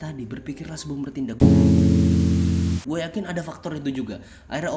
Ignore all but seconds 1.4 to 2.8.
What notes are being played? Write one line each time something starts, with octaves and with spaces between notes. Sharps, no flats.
F2 A2 C#3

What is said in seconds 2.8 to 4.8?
Gue yakin ada faktor itu juga. Akhirnya